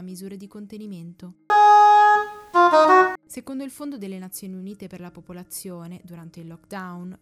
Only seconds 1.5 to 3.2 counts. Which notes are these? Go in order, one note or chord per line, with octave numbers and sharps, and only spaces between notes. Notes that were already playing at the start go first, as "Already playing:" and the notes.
Already playing: G#4
F4
D#4
F#4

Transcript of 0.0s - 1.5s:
misure di contenimento.